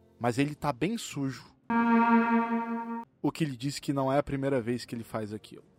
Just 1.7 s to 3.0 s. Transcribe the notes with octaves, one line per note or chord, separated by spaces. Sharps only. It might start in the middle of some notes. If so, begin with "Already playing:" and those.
Already playing: A#3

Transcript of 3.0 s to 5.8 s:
o que lhe disse que não é a primeira vez que ele faz aquilo.